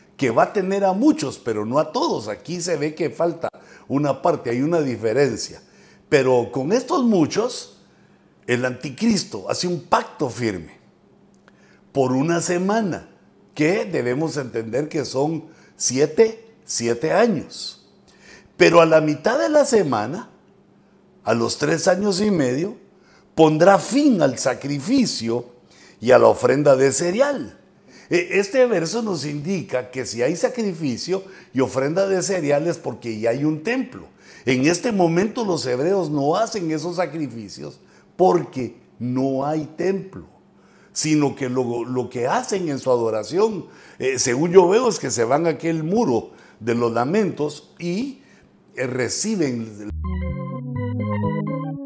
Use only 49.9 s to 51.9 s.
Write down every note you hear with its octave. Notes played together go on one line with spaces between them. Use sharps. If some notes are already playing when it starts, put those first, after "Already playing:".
Already playing: D#2
F#3 C6
B5
C5 C6
C#3
B3
G#2 B4 B5
G#3 C5 C6
A#5
D#3 B4 B5
C#4 C5 C6
G5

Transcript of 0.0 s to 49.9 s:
que va a tener a muchos, pero no a todos. Aquí se ve que falta una parte, hay una diferencia. Pero con estos muchos, el anticristo hace un pacto firme por una semana, que debemos entender que son siete, siete años. Pero a la mitad de la semana, a los tres años y medio, pondrá fin al sacrificio y a la ofrenda de cereal. E, este verso nos indica que si hay sacrificio y ofrenda de cereales porque ya hay un templo. En este momento los hebreos no hacen esos sacrificios porque no hay templo, sino que lo, que hacen en su adoración, eh, según yo veo, es que se van a aquel muro de los lamentos y eh, reciben